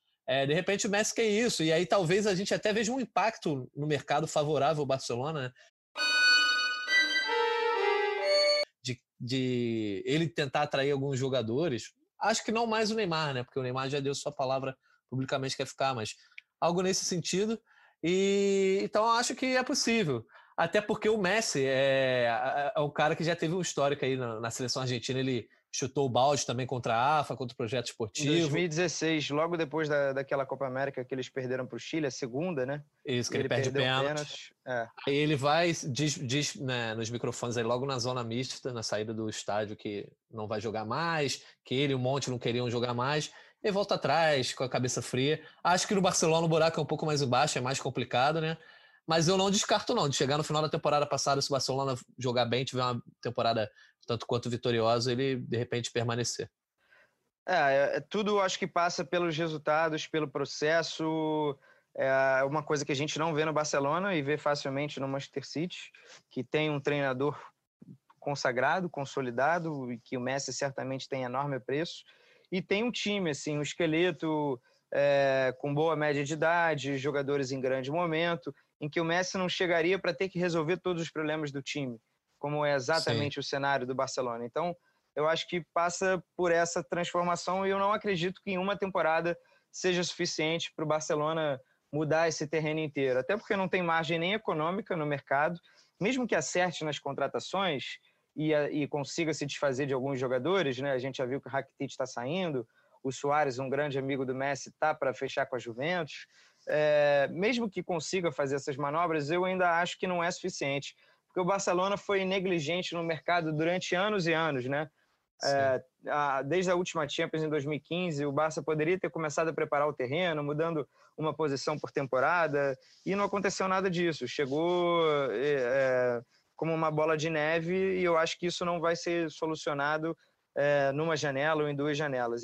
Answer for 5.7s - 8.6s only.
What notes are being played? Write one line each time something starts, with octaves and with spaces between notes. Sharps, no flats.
D#6 F#6
G6 B6
A4 A#4
G4 G#4
D5 C#7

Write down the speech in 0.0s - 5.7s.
É, de repente o Messi quer isso, e aí talvez a gente até veja um impacto no mercado favorável ao Barcelona, né?